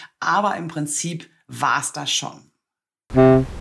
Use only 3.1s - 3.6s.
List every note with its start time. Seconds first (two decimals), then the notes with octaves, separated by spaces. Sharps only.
3.16 C3